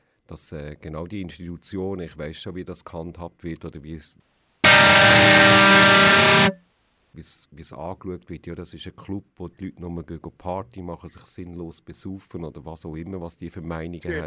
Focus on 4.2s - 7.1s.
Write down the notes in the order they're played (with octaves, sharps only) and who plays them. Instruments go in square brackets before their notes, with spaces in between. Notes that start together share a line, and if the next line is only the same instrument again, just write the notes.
[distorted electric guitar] G3 D#4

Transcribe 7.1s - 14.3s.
wie es, wie es angeschaut wird. Ja, das ist ein Club, wo die Leute nur gehen Party machen, sich sinnlos besaufen oder was auch immer, was die für Meinungen Genau.